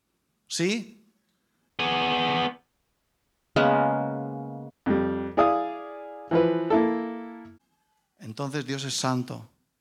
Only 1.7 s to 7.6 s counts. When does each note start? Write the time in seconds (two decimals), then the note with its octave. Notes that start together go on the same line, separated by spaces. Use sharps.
1.79 B3 G#4
3.56 C#3 G#3 A#3 B3
4.86 F2 G3
5.37 E4 G#4 D5 F5 D#6
6.31 E3 F3 B4
6.70 A#3 E4 A4